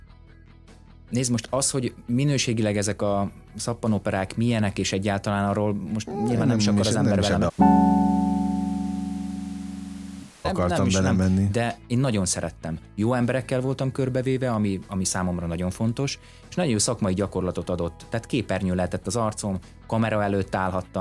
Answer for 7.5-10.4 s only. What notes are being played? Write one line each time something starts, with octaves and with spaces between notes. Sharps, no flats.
D#2 F#3 G#3 C#4 F#5 A5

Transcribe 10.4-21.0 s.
akartam is, belemenni. De én nagyon szerettem. Jó emberekkel voltam körbevéve, ami, ami számomra nagyon fontos, és nagyon jó szakmai gyakorlatot adott. Tehát képernyő lehetett az arcom, kamera előtt állhattam.